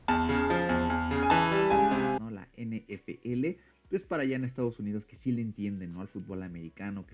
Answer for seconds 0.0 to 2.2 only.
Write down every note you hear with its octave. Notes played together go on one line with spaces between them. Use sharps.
E2 A5
C#3
F3
E2
E2
C#3
G#5
E3 A5
G3
C#2 G#5
C3